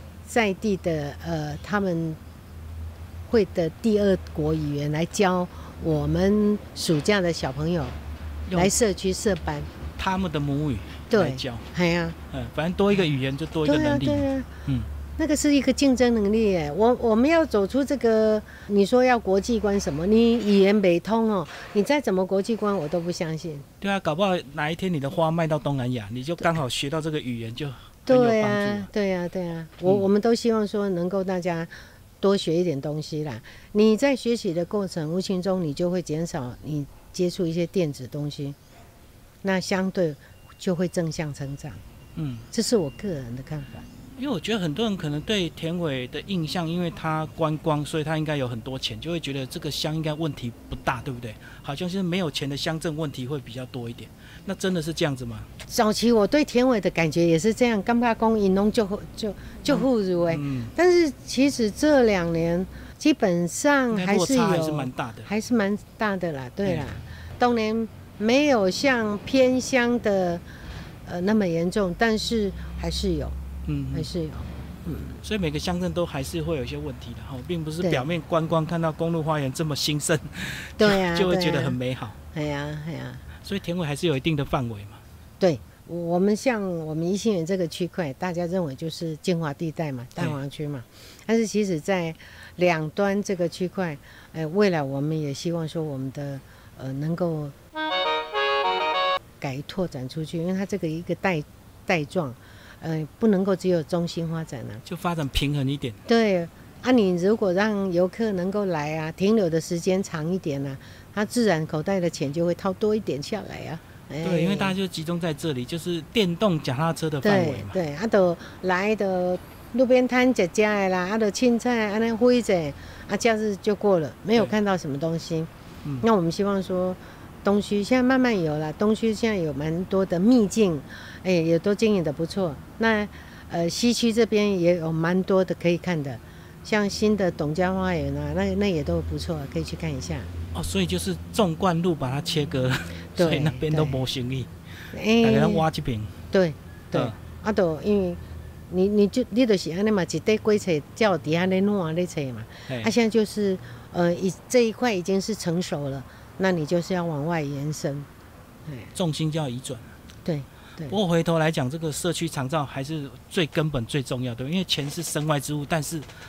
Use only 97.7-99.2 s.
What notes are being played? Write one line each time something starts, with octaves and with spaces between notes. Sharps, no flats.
D#4
C#5 F#5
A#4 D#5
G#4 C#5
F#4 A#4
A#4 D#5
C#5 F#5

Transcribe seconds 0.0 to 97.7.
在地的呃他们会的第二国语言来教我们暑假的小朋友用来社区设班。他们的母语来对，教，哎呀、嗯，反正多一个语言就多一个能力。对啊，嗯，那个是一个竞争能力耶。我我们要走出这个，你说要国际观什么？你语言没通哦，你再怎么国际观，我都不相信。对啊，搞不好哪一天你的花卖到东南亚，你就刚好学到这个语言，就对啊。，对呀、对呀、我、嗯我们都希望说能够大家多学一点东西啦。你在学习的过程，无形中你就会减少你接触一些电子东西，那相对就会正向成长。嗯，这是我个人的看法。因为我觉得很多人可能对田尾的印象，因为他观光，所以他应该有很多钱，就会觉得这个乡应该问题不大，对不对？好像是没有钱的乡镇问题会比较多一点。那真的是这样子吗？早期我对田尾的感觉也是这样，干巴公引农就就就互入哎。嗯，但是其实这两年基本上还是还是有蛮大的。还是蛮大的啦，对啦，当年没有像偏乡的呃那么严重，但是还是有，嗯，还是有。嗯所以每个乡镇都还是会有一些问题的哈，并不是表面观光看到公路花园这么兴盛，对 呀、就会觉得很美好。哎呀哎呀，所以田尾还是有一定的范围嘛。对。我们像我们宜兴园这个区块，大家认为就是精华地带嘛，蛋黄区嘛。但是其实，在两端这个区块，呃，未来我们也希望说我们的呃能够